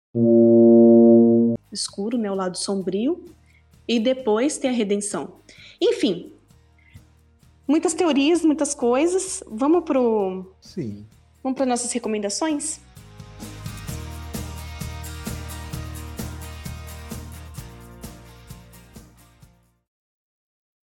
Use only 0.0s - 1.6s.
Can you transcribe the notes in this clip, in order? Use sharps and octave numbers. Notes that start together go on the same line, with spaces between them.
A#2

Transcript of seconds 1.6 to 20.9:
escuro, né, o lado sombrio, e depois ter a redenção. Enfim, muitas teorias, muitas coisas. Vamos pro Sim. vamos para nossas recomendações?